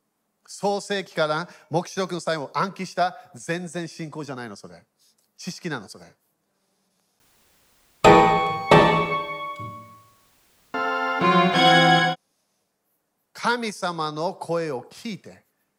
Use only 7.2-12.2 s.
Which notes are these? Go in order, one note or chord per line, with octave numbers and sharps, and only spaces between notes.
E3 G#3 A#4 B4 G5 A5 C#6 D#6
E2 D#4 G4 D5 A5
C4 A4 F5
F3 F#3 F4 C#5
E3 C4 F4 F#5 G#6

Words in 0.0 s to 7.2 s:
創世記から黙示録の際も暗記した全然信仰じゃないのそれ。知識なのそれ。